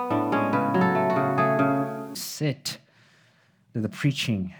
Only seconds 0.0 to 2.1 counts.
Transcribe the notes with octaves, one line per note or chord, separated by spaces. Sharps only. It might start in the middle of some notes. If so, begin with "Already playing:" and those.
Already playing: B3
A2 D4
G#3 C#4
C#3 B4
F#3
A4
A3
F#4
C#3
A3 G#4
C#3